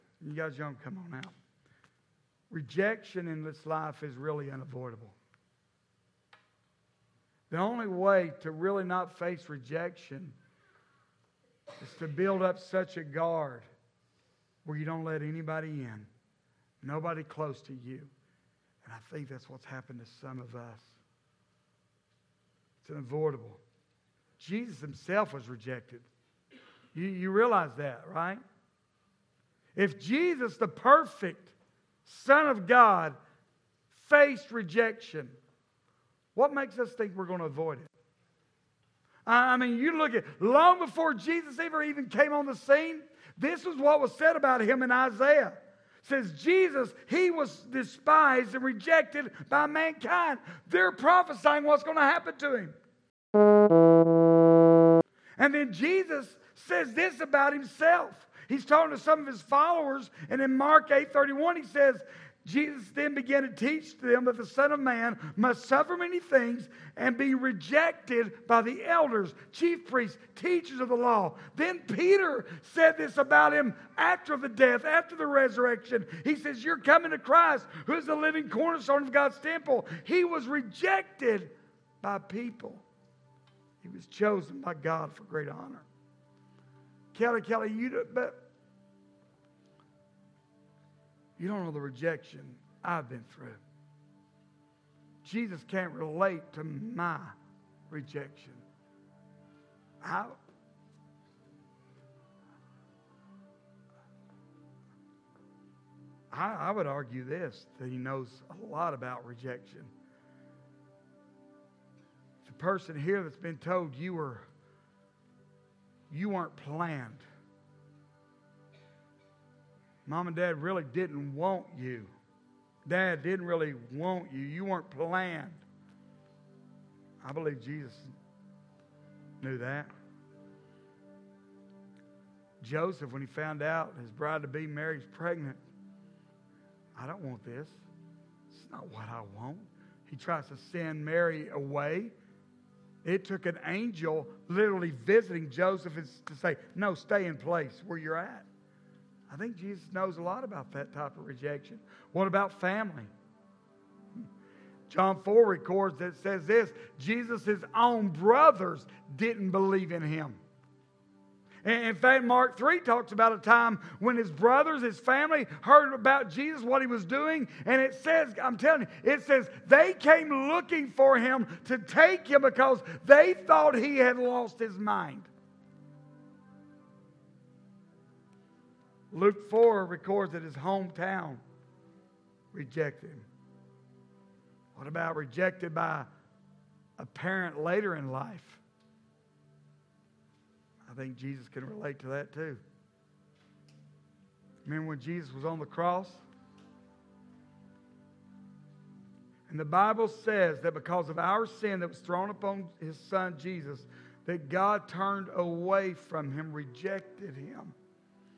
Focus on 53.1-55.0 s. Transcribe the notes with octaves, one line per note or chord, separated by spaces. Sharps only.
G#3
E3
E3